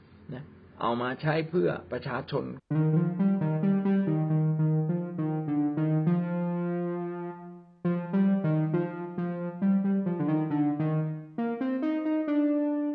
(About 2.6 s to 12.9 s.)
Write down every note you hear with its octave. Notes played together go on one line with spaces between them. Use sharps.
D3
D#3
D#3
F3
G3
D#3
G3
G3
D#3
D#3
D#3
F3
D#3
D3
D#3
F3
F3
G3
D#3
F3
F3
G3
G3
F3
D3
D#3
D3
D#3
A#3
C4
D#4
D#4
D4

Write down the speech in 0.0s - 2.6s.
นะเอามาใช้เพื่อประชาชน